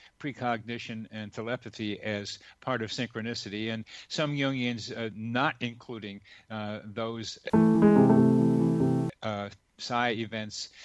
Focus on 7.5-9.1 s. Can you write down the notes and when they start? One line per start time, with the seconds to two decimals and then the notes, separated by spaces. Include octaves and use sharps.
7.53 E3 A3
7.74 E3
7.82 G#3
7.96 C3
8.09 A3
8.16 C3
8.38 E3
8.59 E3
8.80 C3